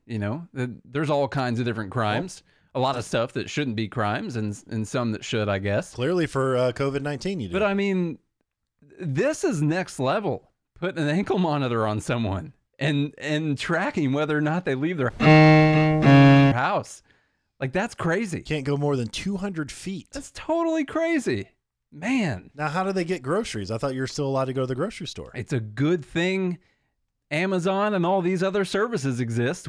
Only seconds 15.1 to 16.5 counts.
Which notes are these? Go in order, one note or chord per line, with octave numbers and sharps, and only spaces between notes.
D#3
C#3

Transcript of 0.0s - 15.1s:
You know, there's all kinds of different crimes. A lot of stuff that shouldn't be crimes, and and some that should, I guess. clearly for uh, COVID 19, you do. But I mean, this is next level. Putting an ankle monitor on someone and and tracking whether or not they leave their